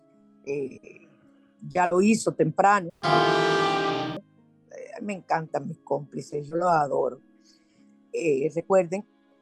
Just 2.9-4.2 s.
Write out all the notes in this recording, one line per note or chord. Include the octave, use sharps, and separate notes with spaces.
D#3 E3 B3 F4 G4 A4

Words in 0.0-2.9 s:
Eh, ya lo hizo temprano.